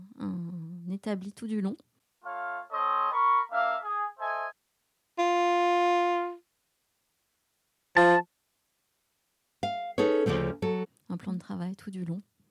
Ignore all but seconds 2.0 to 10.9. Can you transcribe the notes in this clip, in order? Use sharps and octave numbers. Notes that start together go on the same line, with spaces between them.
A3 F4 C#5 F5
C4 A4 C5 C#5 D#5
A#4 B5 C#6
A#3 D4 E5 F5
G#4
A4 C5 D#5 E5 G#5
F4
F3 A5
F5
C#4 D#4 G#4 A4 B4 C#5
D2 G#2 C#3 F3 A3
F#3 A4